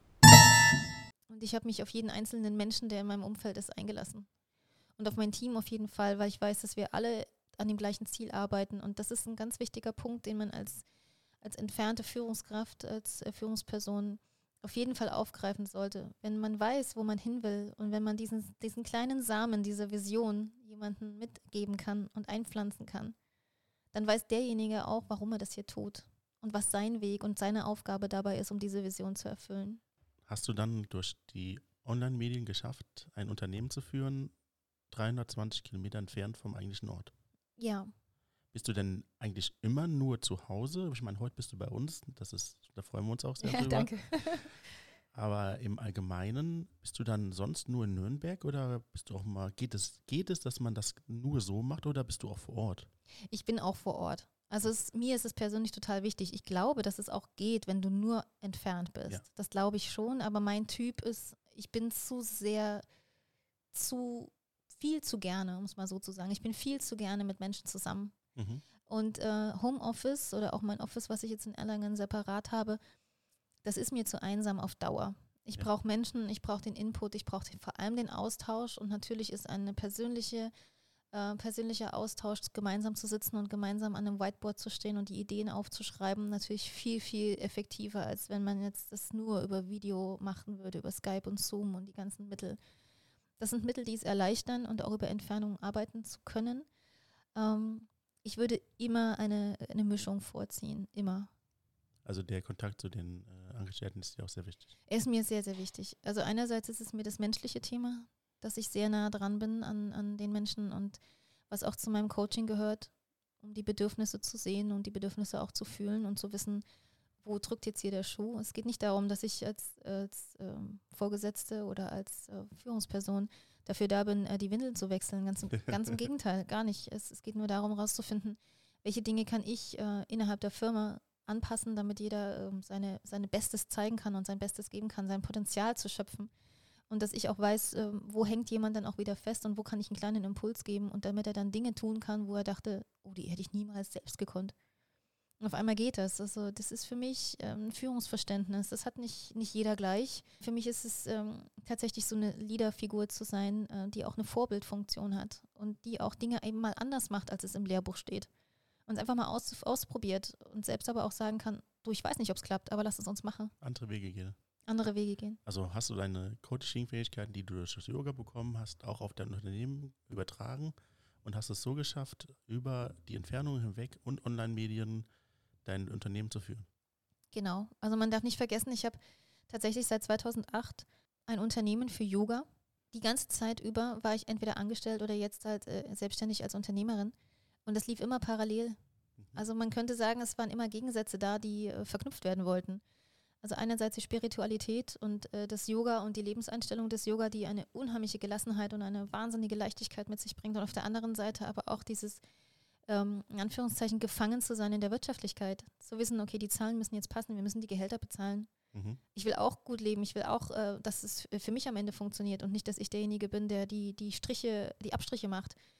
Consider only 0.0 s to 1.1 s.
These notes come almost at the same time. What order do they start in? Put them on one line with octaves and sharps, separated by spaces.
A5 A#5 E5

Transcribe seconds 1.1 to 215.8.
Und ich habe mich auf jeden einzelnen Menschen, der in meinem Umfeld ist, eingelassen. Und auf mein Team auf jeden Fall, weil ich weiß, dass wir alle an dem gleichen Ziel arbeiten. Und das ist ein ganz wichtiger Punkt, den man als, als entfernte Führungskraft, als äh, Führungsperson auf jeden Fall aufgreifen sollte. Wenn man weiß, wo man hin will und wenn man diesen, diesen kleinen Samen, diese Vision jemanden mitgeben kann und einpflanzen kann, dann weiß derjenige auch, warum er das hier tut und was sein Weg und seine Aufgabe dabei ist, um diese Vision zu erfüllen. Hast du dann durch die Online-Medien geschafft, ein Unternehmen zu führen, 320 Kilometer entfernt vom eigentlichen Ort? Ja, Bist du denn eigentlich immer nur zu Hause? Ich meine, heute bist du bei uns, das ist, da freuen wir uns auch sehr ja drüber. danke. Aber im Allgemeinen, bist du dann sonst nur in Nürnberg oder bist du auch mal, geht es, geht es, dass man das nur so macht oder bist du auch vor Ort? Ich bin auch vor Ort. Also es, mir ist es persönlich total wichtig. Ich glaube, dass es auch geht, wenn du nur entfernt bist. Ja. Das glaube ich schon, aber mein Typ ist, ich bin zu sehr, zu viel zu gerne, um es mal so zu sagen. Ich bin viel zu gerne mit Menschen zusammen. Mhm. Und äh, Homeoffice oder auch mein Office, was ich jetzt in Erlangen separat habe, das ist mir zu einsam auf Dauer. Ich Ja. brauche Menschen, ich brauche den Input, ich brauche vor allem den Austausch und natürlich ist eine persönliche, äh, persönlicher Austausch, gemeinsam zu sitzen und gemeinsam an einem Whiteboard zu stehen und die Ideen aufzuschreiben, natürlich viel, viel effektiver, als wenn man jetzt das nur über Video machen würde, über Skype und Zoom und die ganzen Mittel. Das sind Mittel, die es erleichtern und auch über Entfernung arbeiten zu können. Ähm, ich würde immer eine, eine Mischung vorziehen, immer. Also der Kontakt zu den äh, Angestellten ist dir auch sehr wichtig. Er ist mir sehr, sehr wichtig. Also einerseits ist es mir das menschliche Thema, dass ich sehr nah dran bin an, an den Menschen und was auch zu meinem Coaching gehört, um die Bedürfnisse zu sehen und die Bedürfnisse auch zu fühlen und zu wissen, wo drückt jetzt hier der Schuh. Es geht nicht darum, dass ich als, als ähm, Vorgesetzte oder als äh, Führungsperson dafür da bin, äh, die Windeln zu wechseln. Ganz, im- ganz im Gegenteil, gar nicht. Es, es geht nur darum, herauszufinden, welche Dinge kann ich äh, innerhalb der Firma anpassen, damit jeder ähm, seine, seine Bestes zeigen kann und sein Bestes geben kann, sein Potenzial zu schöpfen. Und dass ich auch weiß, ähm, wo hängt jemand dann auch wieder fest und wo kann ich einen kleinen Impuls geben und damit er dann Dinge tun kann, wo er dachte, oh, die hätte ich niemals selbst gekonnt. Und auf einmal geht das. Also das ist für mich ähm, ein Führungsverständnis. Das hat nicht, nicht jeder gleich. Für mich ist es ähm, tatsächlich so eine Leaderfigur zu sein, äh, die auch eine Vorbildfunktion hat und die auch Dinge eben mal anders macht, als es im Lehrbuch steht. Und es einfach mal aus, ausprobiert und selbst aber auch sagen kann, du, ich weiß nicht, ob es klappt, aber lass es uns machen. Andere Wege gehen. Andere Wege gehen. Also hast du deine Coaching-Fähigkeiten, die du durch das Yoga bekommen hast, auch auf dein Unternehmen übertragen und hast es so geschafft, über die Entfernung hinweg und Online-Medien dein Unternehmen zu führen. Genau. Also man darf nicht vergessen, ich habe tatsächlich seit 2008 ein Unternehmen für Yoga. Die ganze Zeit über war ich entweder angestellt oder jetzt halt äh, selbstständig als Unternehmerin. Und das lief immer parallel. Mhm. Also man könnte sagen, es waren immer Gegensätze da, die äh, verknüpft werden wollten. Also einerseits die Spiritualität und äh, das Yoga und die Lebenseinstellung des Yoga, die eine unheimliche Gelassenheit und eine wahnsinnige Leichtigkeit mit sich bringt. Und auf der anderen Seite aber auch dieses, ähm, in Anführungszeichen, gefangen zu sein in der Wirtschaftlichkeit. Zu wissen, okay, die Zahlen müssen jetzt passen, wir müssen die Gehälter bezahlen. Mhm. Ich will auch gut leben, ich will auch, äh, dass es für mich am Ende funktioniert und nicht, dass ich derjenige bin, der die, die Striche, die Abstriche macht.